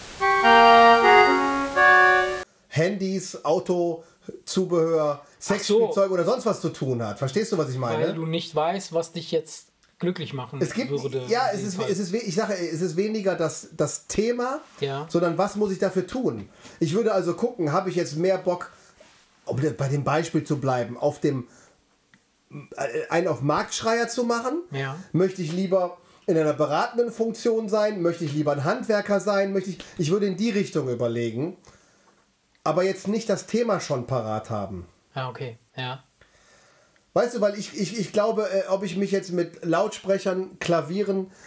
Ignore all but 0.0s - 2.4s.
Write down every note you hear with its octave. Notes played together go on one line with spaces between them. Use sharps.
G4 C#6
A#3 F5 G5 A#5 G6
F#4 G#4 A#5
C#4
F#4 C#5 D5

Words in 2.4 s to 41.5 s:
Handys, Autozubehör, Sexspielzeug so. oder sonst was zu tun hat. Verstehst du, was ich meine? Weil du nicht weißt, was dich jetzt glücklich machen es gibt, würde. Ja, es ist, es ist, ich sage, es ist weniger das, das Thema, ja. sondern was muss ich dafür tun? Ich würde also gucken, habe ich jetzt mehr Bock, um bei dem Beispiel zu bleiben, auf dem einen auf Marktschreier zu machen? Ja. Möchte ich lieber in einer beratenden Funktion sein? Möchte ich lieber ein Handwerker sein? Möchte ich, ich würde in die Richtung überlegen, aber jetzt nicht das Thema schon parat haben. Ja, okay, ja. Weißt du, weil ich, ich, ich glaube, äh, ob ich mich jetzt mit Lautsprechern, Klavieren,